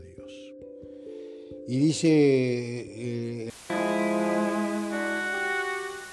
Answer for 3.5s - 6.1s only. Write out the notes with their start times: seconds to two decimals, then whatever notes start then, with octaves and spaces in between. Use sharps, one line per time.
3.70 F3 G#3 E4
4.92 D4 F#4
5.34 G4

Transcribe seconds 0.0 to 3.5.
Dios. Y dice eh,